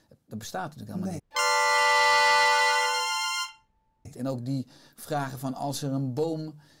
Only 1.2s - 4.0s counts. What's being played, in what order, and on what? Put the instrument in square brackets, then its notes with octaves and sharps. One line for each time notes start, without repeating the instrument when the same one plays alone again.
[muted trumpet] B4 [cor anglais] D5 [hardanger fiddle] A5 [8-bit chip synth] C6 F6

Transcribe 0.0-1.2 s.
dat bestaat natuurlijk helemaal Nee.